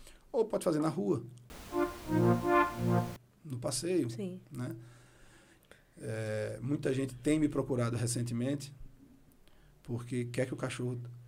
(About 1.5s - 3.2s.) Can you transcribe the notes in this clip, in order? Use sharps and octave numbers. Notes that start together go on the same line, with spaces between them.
D4 F4
A#2 F3 D#4
D4 F4
A#2 F3